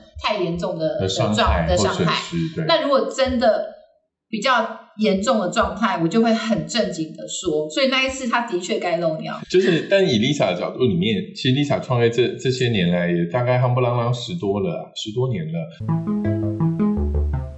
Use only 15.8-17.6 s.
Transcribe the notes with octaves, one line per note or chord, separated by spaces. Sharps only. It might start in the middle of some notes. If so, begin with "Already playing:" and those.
Already playing: A2
E3
G#3
G#2 E4
G#2
E3
G#3
D2
D2
C3